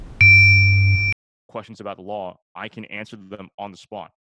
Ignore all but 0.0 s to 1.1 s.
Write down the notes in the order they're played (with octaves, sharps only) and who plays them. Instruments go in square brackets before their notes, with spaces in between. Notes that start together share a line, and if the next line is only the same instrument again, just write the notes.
[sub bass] G2 [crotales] D7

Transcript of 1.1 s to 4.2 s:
questions about the law, I can answer them on the spot.